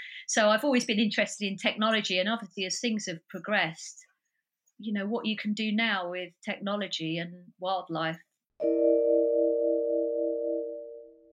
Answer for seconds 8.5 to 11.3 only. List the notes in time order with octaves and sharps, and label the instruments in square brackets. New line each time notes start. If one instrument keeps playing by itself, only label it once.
[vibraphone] E4 A#4 D5 D#5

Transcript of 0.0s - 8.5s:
So I've always been interested in technology, and obviously, as things have progressed, you know what you can do now with technology and wildlife.